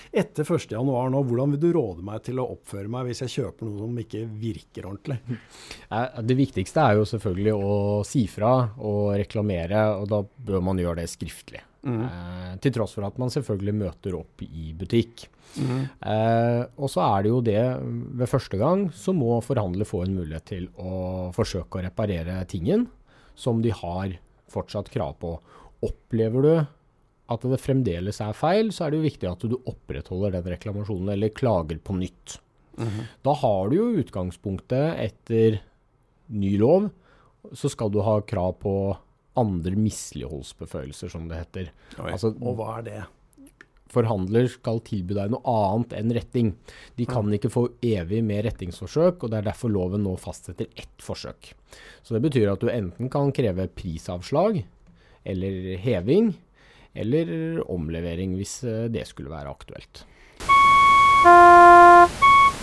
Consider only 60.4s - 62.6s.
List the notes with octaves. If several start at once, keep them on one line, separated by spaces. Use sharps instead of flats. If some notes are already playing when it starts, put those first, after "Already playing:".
C#6
F4
C#6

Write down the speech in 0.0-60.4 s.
Etter 1.1 nå, hvordan vil du råde meg til å oppføre meg hvis jeg kjøper noe som ikke virker ordentlig? Det viktigste er jo selvfølgelig å si fra og reklamere, og da bør man gjøre det skriftlig. Mm. Eh, til tross for at man selvfølgelig møter opp i butikk. Mm. Eh, og så er det jo det ved første gang så må forhandler få en mulighet til å forsøke å reparere tingen som de har fortsatt krav på. Opplever du at det fremdeles er feil, så er det jo viktig at du opprettholder den reklamasjonen eller klager på nytt. Mm. Da har du jo utgangspunktet etter ny lov, så skal du ha krav på andre misligholdsbeføyelser, som det heter. Altså, og hva er det? Forhandler skal tilby deg noe annet enn retting. De kan ikke få evig med rettingsforsøk, og det er derfor loven nå fastsetter ett forsøk. Så det betyr at du enten kan kreve prisavslag eller heving, eller omlevering hvis eh, det skulle være aktuelt.